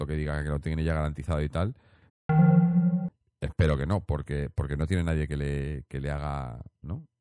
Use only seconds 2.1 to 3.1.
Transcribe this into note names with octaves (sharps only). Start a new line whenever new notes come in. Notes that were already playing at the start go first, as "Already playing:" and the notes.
D#3
F3
F#3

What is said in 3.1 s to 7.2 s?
Espero que no, porque, porque no tiene nadie que le, que le haga, ¿no?